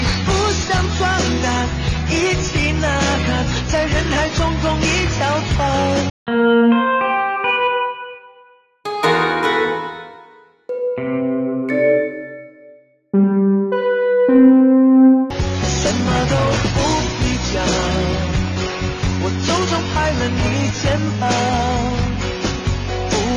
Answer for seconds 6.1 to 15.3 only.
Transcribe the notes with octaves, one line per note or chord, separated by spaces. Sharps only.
A#3
C5
G4
B4
G#4
E2 F4 F#4 G#4 A#4
F#4 A4 B4
B4
C3
D#4 A4 C#5 D5 A6 C#7
G3
B4
C4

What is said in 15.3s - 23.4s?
什么都不我重重拍了你肩膀。不